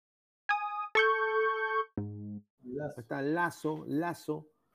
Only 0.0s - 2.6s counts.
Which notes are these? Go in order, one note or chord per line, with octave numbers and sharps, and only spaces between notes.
G#5 D#6
A4 C#6 G6
G#2